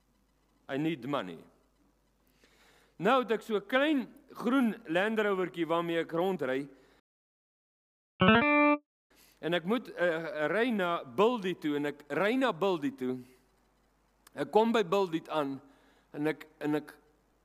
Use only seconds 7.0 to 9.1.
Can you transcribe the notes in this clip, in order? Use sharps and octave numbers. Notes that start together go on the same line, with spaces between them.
F#3
A3
A#3
D4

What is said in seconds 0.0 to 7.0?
I need money. Nou het ek so 'n klein groen Land Rovertjie waarmee ek rondry